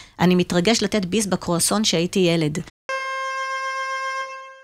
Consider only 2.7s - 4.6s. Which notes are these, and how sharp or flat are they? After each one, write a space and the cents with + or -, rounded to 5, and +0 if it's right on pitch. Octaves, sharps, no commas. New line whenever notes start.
C5 +25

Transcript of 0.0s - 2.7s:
אני מתרגש לתת ביס בקרואסון שהייתי ילד.